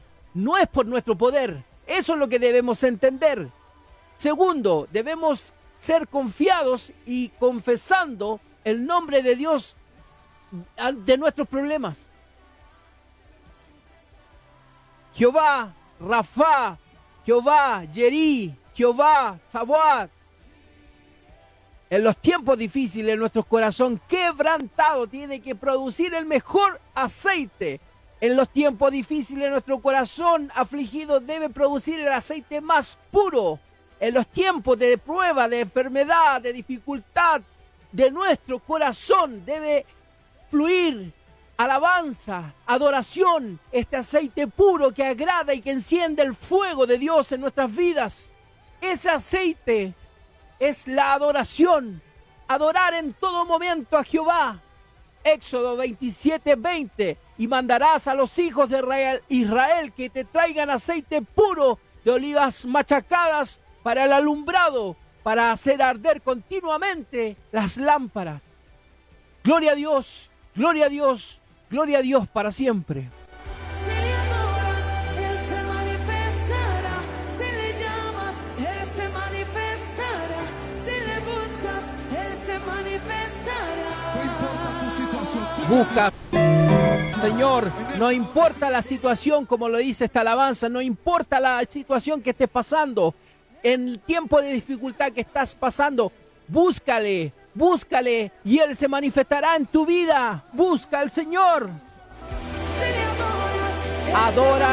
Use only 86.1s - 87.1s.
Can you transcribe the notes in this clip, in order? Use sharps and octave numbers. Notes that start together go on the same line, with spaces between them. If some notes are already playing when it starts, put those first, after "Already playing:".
D#3 F4 C#5 D5 E5 D6
D2 G3 E5 G#6 C7 C#7